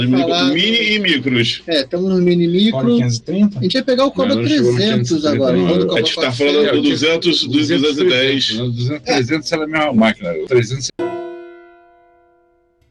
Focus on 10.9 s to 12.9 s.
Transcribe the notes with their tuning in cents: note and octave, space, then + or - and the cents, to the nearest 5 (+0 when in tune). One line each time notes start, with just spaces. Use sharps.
F4 -10 B4 +0 E5 +0